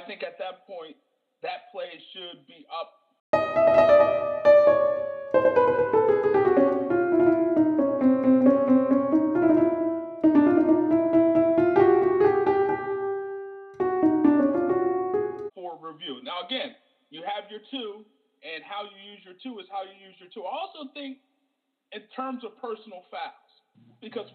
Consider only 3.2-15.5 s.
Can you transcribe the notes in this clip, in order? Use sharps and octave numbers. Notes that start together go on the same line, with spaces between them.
D#5
E5
D#5
E5
D#5
D5
D#5
D5
C#5
C5
C5
B4
B4
B4
A4
G#4
G#4
G4
F#4
C#4
F4
E4
F4
E4
D#4
C#4
C4
C4
C4
C#4
C4
C#4
D#4
F4
E4
D#4
E4
D#4
D4
F4
D#4
D#4
E4
E4
E4
F4
G4
F#4
F#4
G#4
G4
G4
G4
F#4
D#4
D4
C#4
F4
F#4
G#4